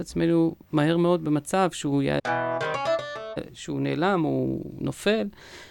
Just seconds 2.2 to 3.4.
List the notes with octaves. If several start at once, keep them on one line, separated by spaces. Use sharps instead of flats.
B2 E3
D#3 G3 C4
C#4
D4 E4
D4
A3